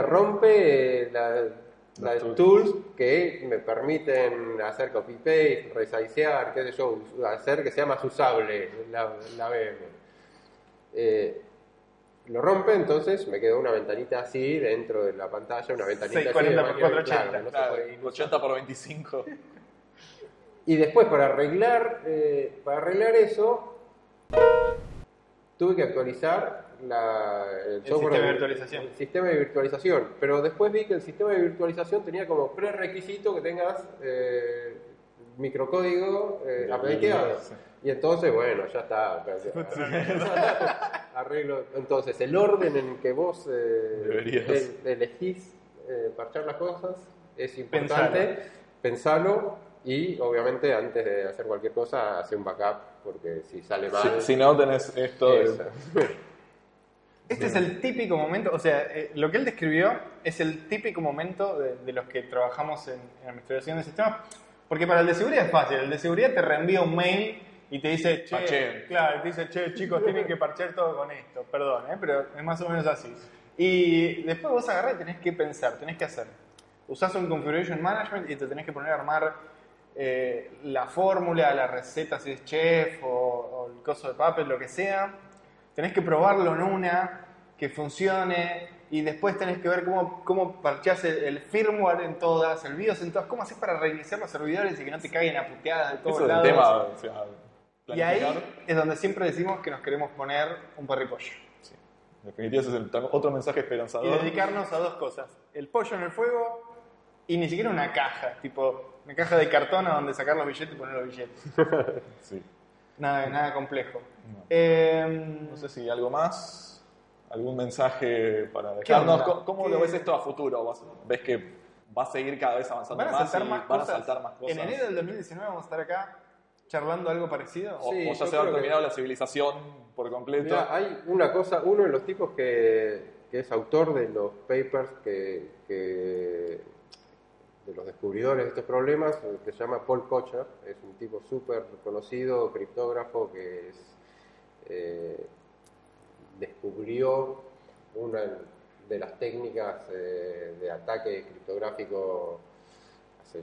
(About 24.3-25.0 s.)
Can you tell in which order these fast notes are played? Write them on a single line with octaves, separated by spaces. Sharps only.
D#5 B4 A#4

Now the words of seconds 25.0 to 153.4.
tuve que actualizar la- el, software sistema de virtualización. el sistema de virtualización. Pero después vi que el sistema de virtualización tenía como prerequisito que tengas eh, microcódigo eh, De updateado. Windows, sí. Y entonces, bueno, ya está. Arreglo. Entonces, el orden en que vos eh, el- elegís eh, parchar las cosas es importante. Pensalo y, obviamente, antes de hacer cualquier cosa, hacer un backup, porque si sale mal. Si, si no tenés esto... Eso. Este es el típico momento, o sea, eh, lo que él describió es el típico momento de, de los que trabajamos en, en administración de sistemas, porque para el de seguridad es fácil, el de seguridad te reenvía un mail y te dice, che, Parcheen. claro, te dice, che, chicos, tienen que parchear todo con esto, perdón, ¿eh? pero es más o menos así. Y después vos agarrás y tenés que pensar, tenés que hacer. Usás un configuration management y te tenés que poner a armar eh, la fórmula, la receta, si es chef o, o el coso de papel, lo que sea. Tenés que probarlo en una, que funcione, y después tenés que ver cómo, cómo parcheás el, el firmware en todas, el BIOS en todas, cómo haces para reiniciar los servidores y que no te caigan a puteadas de todos Eso es el lados. tema. O sea, y ahí es donde siempre decimos que nos queremos poner un parripollo. Sí. En definitiva, ese es el- otro mensaje Y esperanzador. dedicarnos a dos cosas. El pollo en el fuego y ni siquiera una caja, tipo una caja de cartón a donde sacar los billetes y poner los billetes. Sí. Nada, nada complejo. No. Eh, No sé si algo más, algún mensaje para ¿Qué dejarnos. ¿Cómo, cómo lo ¿Qué- ves esto a futuro? ¿Vas- ¿Ves que va a seguir cada vez avanzando ¿Van a más y más van cosas? a saltar más cosas? En enero del 2019 vamos a estar acá charlando algo parecido. o, Sí, o ya yo se ha creo que- terminado la civilización por completo. Mirá, hay una cosa, uno de los tipos que, que es autor de los papers que, que- de los descubridores de estos problemas, eh, que se llama Paul Kocher, es un tipo súper conocido, criptógrafo, que es, eh, descubrió una de las técnicas eh, de ataque criptográfico hace